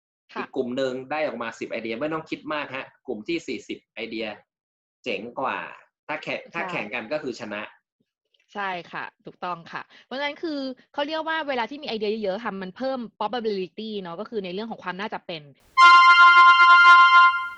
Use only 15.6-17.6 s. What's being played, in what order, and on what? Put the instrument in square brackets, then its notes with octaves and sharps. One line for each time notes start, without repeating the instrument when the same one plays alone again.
[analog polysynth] C6 F6